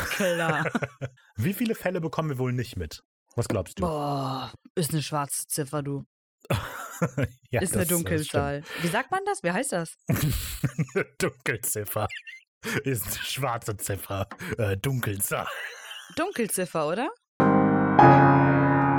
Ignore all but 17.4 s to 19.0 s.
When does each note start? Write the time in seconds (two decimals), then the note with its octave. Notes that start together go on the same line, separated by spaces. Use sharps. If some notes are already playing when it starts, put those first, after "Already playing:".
Already playing: G#1 G#2 D#3 G3 C4
17.99 G1 F2 C#3 G#5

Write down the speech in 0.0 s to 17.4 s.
Klar. Wie viele Fälle bekommen wir wohl nicht mit? Was glaubst du? Boah, ist eine schwarze Ziffer, du. ja, ist eine äh, Dunkelzahl. Wie sagt man das? Wie heißt das? Eine Dunkelziffer. Ist eine schwarze Ziffer. Äh, Dunkelzahl. Dunkelziffer, oder?